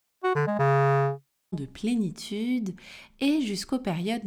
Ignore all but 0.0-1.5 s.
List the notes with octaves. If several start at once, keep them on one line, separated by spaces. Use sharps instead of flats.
F#4
D3
G#3
C#3